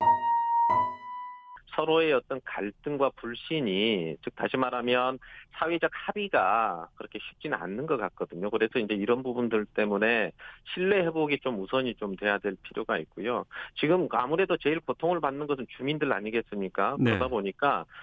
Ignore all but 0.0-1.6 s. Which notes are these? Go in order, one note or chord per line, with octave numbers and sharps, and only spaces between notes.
A#5
B5